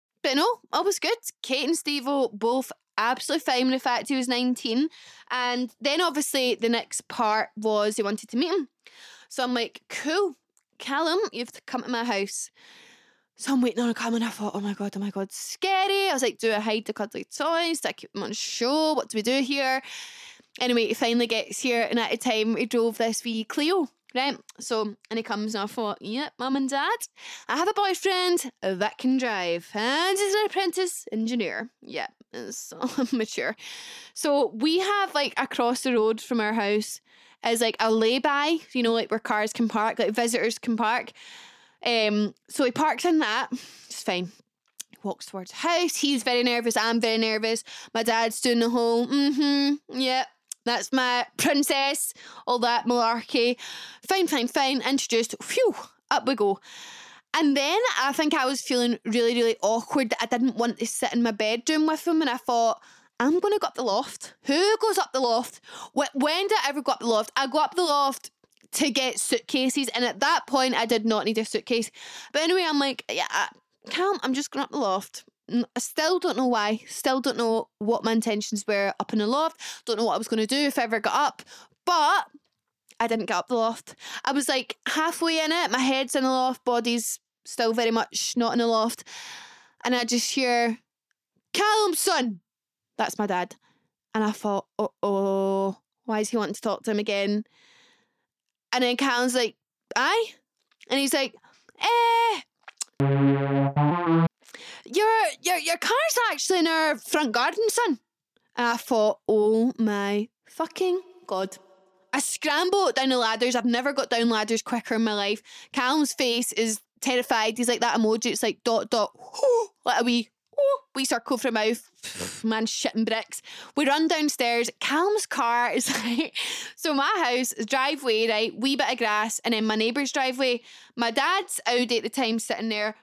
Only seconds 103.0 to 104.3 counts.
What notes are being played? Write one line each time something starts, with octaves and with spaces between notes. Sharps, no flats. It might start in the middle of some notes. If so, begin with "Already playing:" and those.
Already playing: C#3
D3
F3
E3